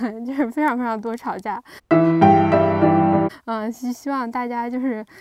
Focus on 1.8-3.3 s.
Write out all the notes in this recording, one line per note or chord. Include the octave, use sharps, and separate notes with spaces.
E3 E5
G2 G5
G3 E5
E3 D5
G3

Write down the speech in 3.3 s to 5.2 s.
嗯，希希望大家就是